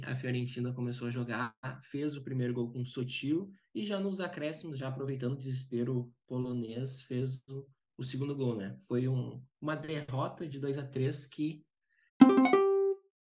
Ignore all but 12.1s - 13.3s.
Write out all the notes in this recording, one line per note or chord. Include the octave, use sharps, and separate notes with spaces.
C4
G4
C4
F#5
G4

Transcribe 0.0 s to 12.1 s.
a Fiorentina começou a jogar, fez o primeiro gol com o Sotil e já nos acréscimos, já aproveitando o desespero polonês, fez o, o segundo gol, né? Foi um, uma derrota de 2 a 3 que